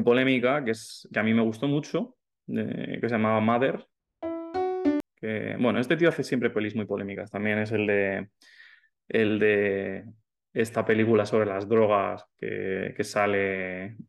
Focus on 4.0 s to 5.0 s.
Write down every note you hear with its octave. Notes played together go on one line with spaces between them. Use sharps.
E4
F#4
D4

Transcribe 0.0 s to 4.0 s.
polémica que, es, que a mí me gustó mucho, de, que se llamaba Mother.